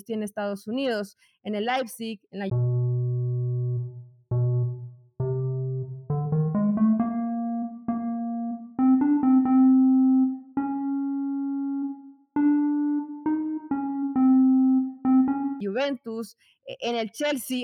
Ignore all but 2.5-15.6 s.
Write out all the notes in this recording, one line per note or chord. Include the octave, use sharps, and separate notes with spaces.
B2
B2
C3
D3
D#3
G#3
A3
A#3
A#3
C4
D4
C4
C4
C#4
D4
D#4
C#4
C4
C4
C#4